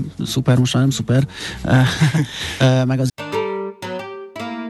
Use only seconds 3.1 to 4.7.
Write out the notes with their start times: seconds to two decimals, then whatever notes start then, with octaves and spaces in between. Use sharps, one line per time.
3.18 D#3 D4
3.32 G3 A4 A#4
3.82 F#3 B3
3.99 G4
4.36 A#3 E4